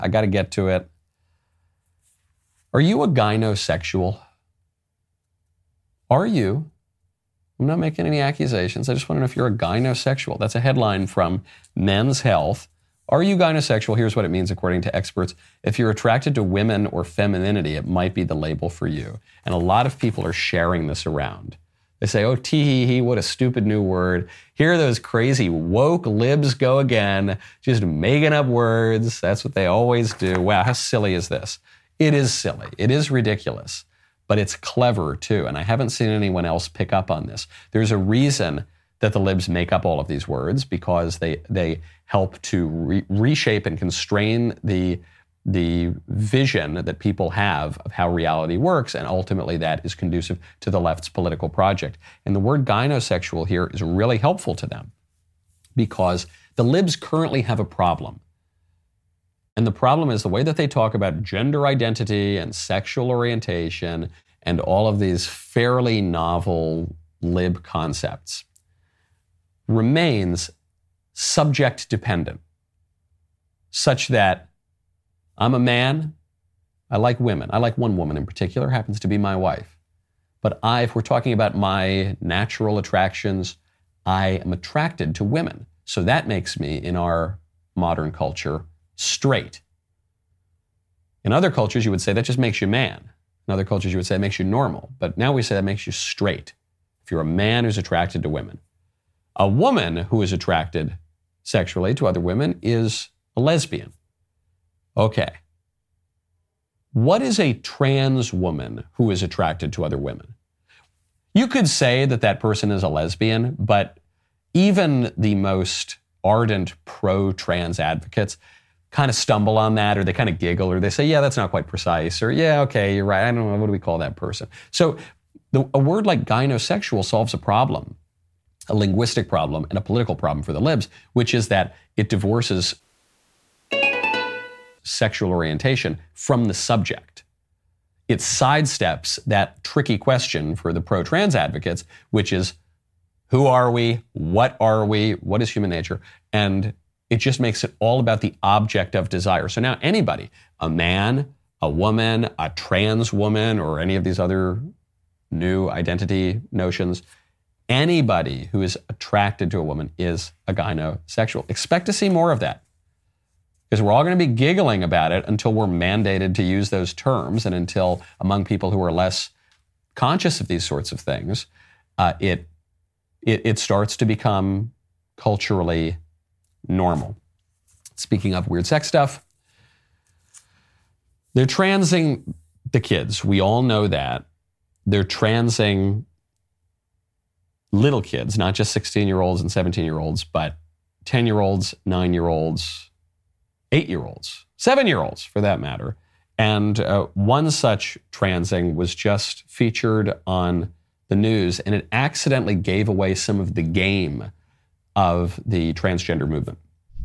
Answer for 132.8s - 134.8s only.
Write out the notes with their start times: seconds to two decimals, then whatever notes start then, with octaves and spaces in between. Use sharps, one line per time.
133.72 C#5
133.83 G#5
133.93 B4
134.03 A5
134.14 B4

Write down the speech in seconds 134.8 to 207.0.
sexual orientation from the subject. It sidesteps that tricky question for the pro trans advocates, which is who are we? What are we? What is human nature? And it just makes it all about the object of desire. So now anybody, a man, a woman, a trans woman, or any of these other new identity notions, anybody who is attracted to a woman is a gynosexual. Expect to see more of that because we're all going to be giggling about it until we're mandated to use those terms and until among people who are less conscious of these sorts of things, uh, it, it, it starts to become culturally normal. Speaking of weird sex stuff, they're transing the kids. We all know that. They're transing little kids, not just 16 year olds and 17 year olds, but 10 year olds, nine year olds, eight year olds, seven year olds for that matter. And uh, one such transing was just featured on the news, and it accidentally gave away some of the game of the transgender movement.